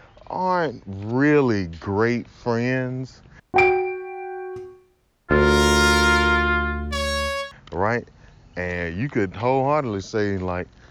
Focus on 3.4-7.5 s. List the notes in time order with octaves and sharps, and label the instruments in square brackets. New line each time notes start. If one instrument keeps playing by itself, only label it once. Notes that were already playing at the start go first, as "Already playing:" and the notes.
[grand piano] F#4 G5 D7
[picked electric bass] D2 [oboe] F4 [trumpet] A#4
[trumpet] C#5